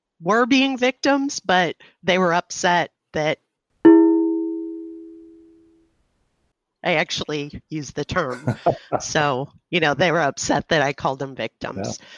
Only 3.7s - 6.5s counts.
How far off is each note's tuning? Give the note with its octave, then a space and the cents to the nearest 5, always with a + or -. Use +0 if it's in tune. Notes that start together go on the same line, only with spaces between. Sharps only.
E4 +0 G#4 -20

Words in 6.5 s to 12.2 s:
I actually used the term. so, you know, they were upset that I called them victims.